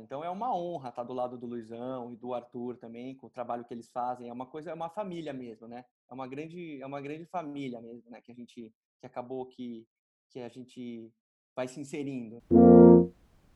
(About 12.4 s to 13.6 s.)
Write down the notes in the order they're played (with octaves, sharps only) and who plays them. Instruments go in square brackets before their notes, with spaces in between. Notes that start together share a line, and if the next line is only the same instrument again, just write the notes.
[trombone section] F2 F3 A#3